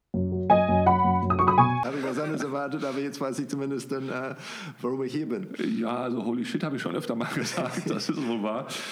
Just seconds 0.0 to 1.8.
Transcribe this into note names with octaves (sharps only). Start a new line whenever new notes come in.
F#2
F#3
F#2 D#5 G#5
F#2
F#3 F#5 B5
F#2
F#2
D#6
F#3 C#6
B5 D#6
B2 G#5 C#6